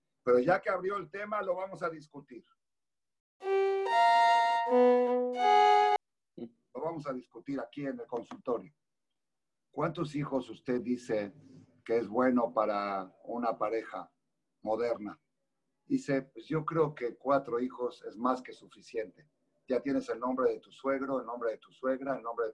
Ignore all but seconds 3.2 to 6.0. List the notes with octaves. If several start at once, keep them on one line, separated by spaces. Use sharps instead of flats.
G4
F5 A#5
B3
G#4 F#5